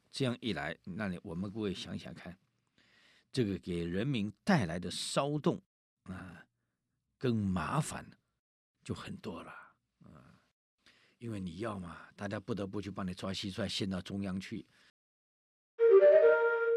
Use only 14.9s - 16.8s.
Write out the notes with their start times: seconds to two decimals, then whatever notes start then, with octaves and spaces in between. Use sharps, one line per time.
15.80 A#4
15.90 G4
16.01 D5
16.11 D#5
16.22 A#4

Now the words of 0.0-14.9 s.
这样一来，那你我们各位想想看，这个给人民带来的骚动啊，跟麻烦就很多了啊。因为你要嘛，大家不得不去帮你抓蟋蟀，献到中央去。